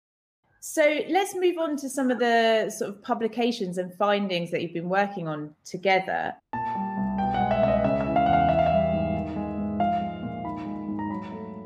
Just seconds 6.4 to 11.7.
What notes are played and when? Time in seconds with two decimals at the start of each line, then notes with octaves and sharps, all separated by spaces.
6.53 A#2 A5
6.75 G3
6.97 C2
7.18 B2 G5
7.34 F#5
7.40 G#3
7.51 E5
7.62 C#2 E5
7.68 D#5
7.84 C#3 E5
8.01 E5
8.06 E3
8.16 F5
8.26 E2 F#5
8.33 F5
8.49 E3 E5
8.59 F5
8.66 E5
8.71 G3
8.93 G#2
9.14 D#3
9.36 G#3
9.58 G#2
9.79 F3 F5
10.01 G#3
10.23 A#2
10.44 D#3 B5
10.66 G#3
10.88 G#2
10.99 A#5
11.10 F#3 B5
11.32 A3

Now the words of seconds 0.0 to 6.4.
So let's move on to some of the sort of publications and findings that you've been working on together.